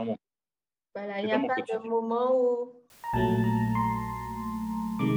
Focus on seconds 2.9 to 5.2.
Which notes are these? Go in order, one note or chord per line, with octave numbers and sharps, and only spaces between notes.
A#5
A#1 A#2 F#3 A3 A5
A#5
C6
C3 D#3 G#3 D6